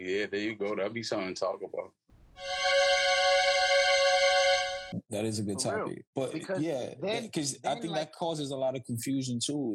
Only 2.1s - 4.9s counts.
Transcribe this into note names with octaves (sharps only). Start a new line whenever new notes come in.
C#5 F#5 G6 C7